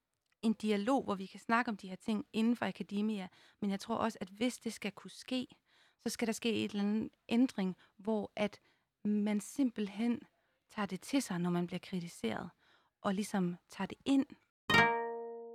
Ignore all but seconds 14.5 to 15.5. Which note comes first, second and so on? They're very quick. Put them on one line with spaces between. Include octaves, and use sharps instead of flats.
D#5 A#4 A#3